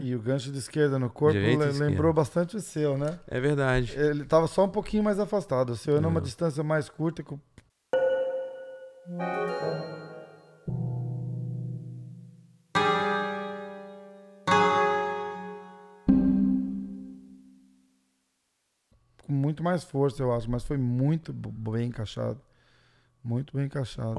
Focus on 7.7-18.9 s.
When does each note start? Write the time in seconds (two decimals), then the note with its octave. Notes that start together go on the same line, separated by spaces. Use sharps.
7.93 C5
9.06 F3
9.19 C#4 F#4 D#5 G5
9.35 G#4
9.49 B4 F6
9.62 A2 D#3
10.67 B2 D#3 F3
12.75 G3 G#4
14.47 F#3 G#4
16.08 G3 C4